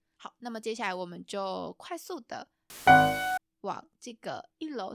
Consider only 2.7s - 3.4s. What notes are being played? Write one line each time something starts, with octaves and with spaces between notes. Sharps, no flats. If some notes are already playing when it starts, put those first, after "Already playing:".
G#1 F#5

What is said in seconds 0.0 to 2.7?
好，那么接下来我们就快速的